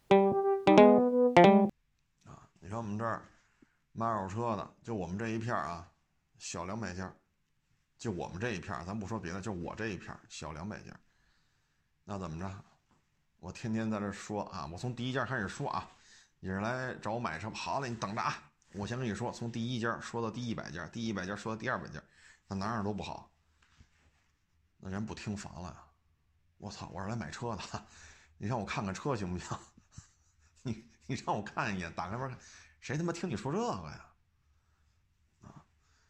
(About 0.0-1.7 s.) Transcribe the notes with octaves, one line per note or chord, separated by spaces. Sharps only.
G3 G4
G4
G4
G4
G3 D#4
G#3 B3
B3
F3
G3 G#3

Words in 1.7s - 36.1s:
你说我们这儿卖二手车的，就我们这一片啊，小两百家，就我们这一片咱不说别的，就我这一片小两百家，那怎么着？我天天在这说啊，我从第一家开始说啊，你是来找我买车，好嘞，你等着啊，我先跟你说，从第一家说到第一百家，第一百家说到第二百家，那哪哪都不好，那人不听烦了呀？我操，我是来买车的，你让我看看车行不行？你你让我看一眼，打开门看，谁他妈听你说这个呀？啊，